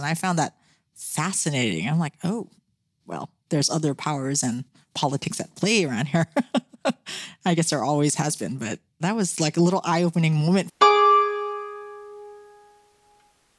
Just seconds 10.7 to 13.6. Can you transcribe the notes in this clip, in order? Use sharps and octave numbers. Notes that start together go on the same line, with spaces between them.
G#4 D6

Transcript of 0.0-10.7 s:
And I found that fascinating. I'm like, oh, well, there's other powers and politics at play around here. I guess there always has been, but that was like a little eye opening moment